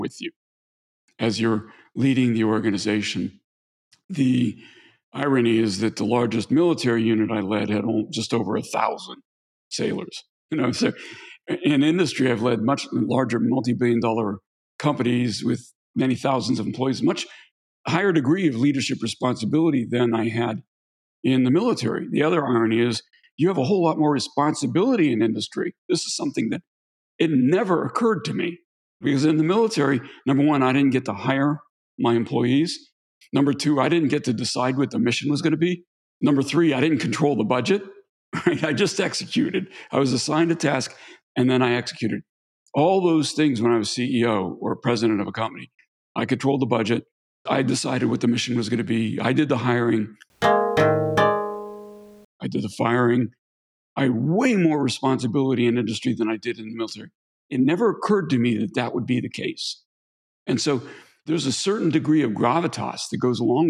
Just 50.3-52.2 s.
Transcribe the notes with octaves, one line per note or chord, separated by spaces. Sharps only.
G#3 A#3
A2 D#3
G#3 D5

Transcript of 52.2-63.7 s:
I did the firing. I had way more responsibility in industry than I did in the military. It never occurred to me that that would be the case. And so there's a certain degree of gravitas that goes along